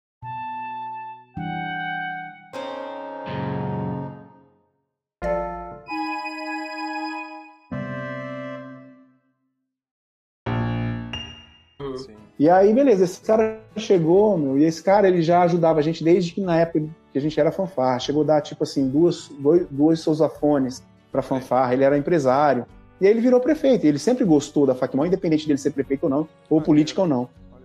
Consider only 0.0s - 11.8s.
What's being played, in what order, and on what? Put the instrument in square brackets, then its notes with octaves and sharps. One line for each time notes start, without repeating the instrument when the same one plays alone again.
[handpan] B2 [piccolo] A5
[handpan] E3 G3 D4 [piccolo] F#5 [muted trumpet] G5
[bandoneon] F2 F3 D#4 [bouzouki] C4 C#4 C5
[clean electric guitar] F#2 A#2 [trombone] C#3
[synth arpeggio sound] G#1 F3 D5 [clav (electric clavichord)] F4 A4
[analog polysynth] D#4 G#5 B5 D#7
[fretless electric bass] C3 G3 B3 [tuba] C4 [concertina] C5 D5 E5
[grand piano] A#1
F7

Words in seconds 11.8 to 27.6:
Uhum. E aí, beleza, esse cara chegou, meu, e esse cara ele já ajudava a gente desde que na época que a gente era fanfarra. Chegou a dar, tipo assim, duas, dois, dois sousafones pra fanfarra, ele era empresário. E aí ele virou prefeito. Ele sempre gostou da Facmol, independente dele ser prefeito ou não, ou política ou não.